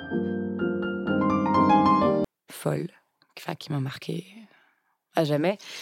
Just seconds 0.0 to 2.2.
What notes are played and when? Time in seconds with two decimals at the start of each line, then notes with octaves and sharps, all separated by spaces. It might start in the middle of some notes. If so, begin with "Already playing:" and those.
Already playing: G6
0.11 G2 F3 A#3
0.59 G2 F3 A#3 F6
0.82 F6
1.06 G2 D#3 G#3 C4 F6
1.21 C6
1.30 D6
1.46 A#5
1.54 G2 D#3 G#3 C4 C6
1.69 G#5
1.86 C6
2.01 D#3 G3 A#3 D5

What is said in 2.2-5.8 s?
folle, qui m'a marqué à jamais.